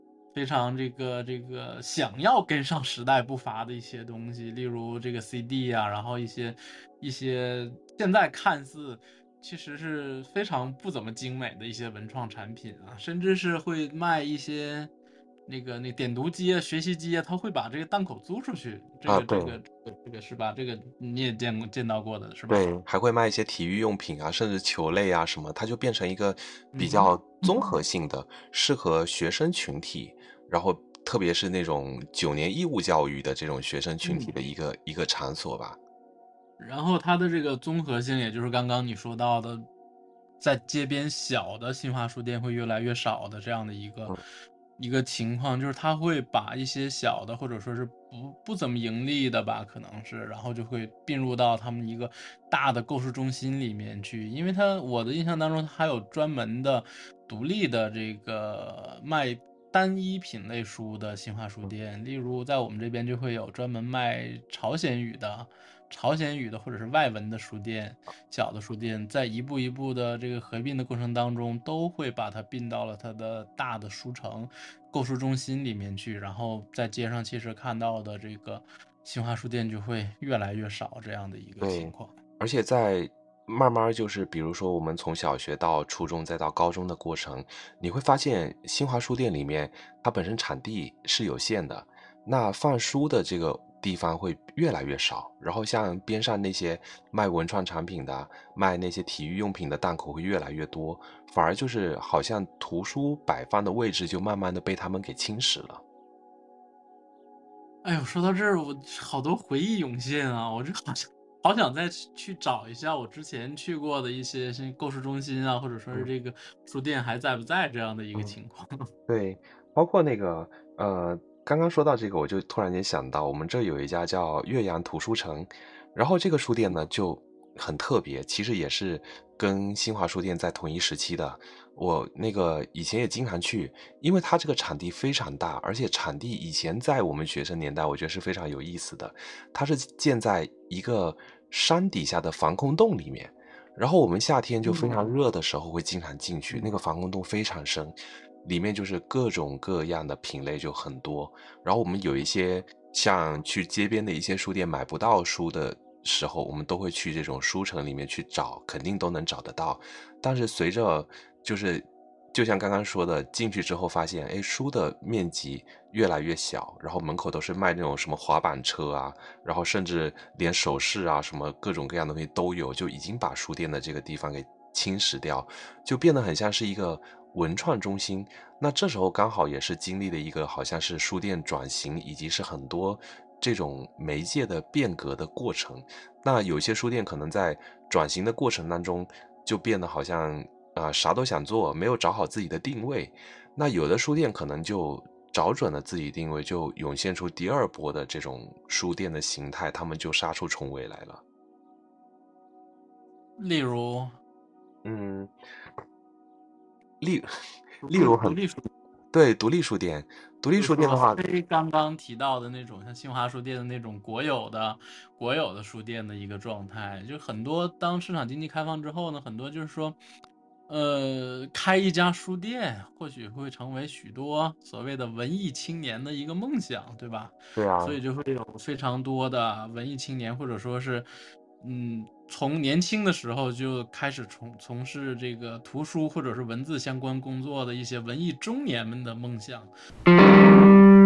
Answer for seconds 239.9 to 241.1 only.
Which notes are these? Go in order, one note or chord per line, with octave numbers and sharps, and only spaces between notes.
F3
F2 D#3 G3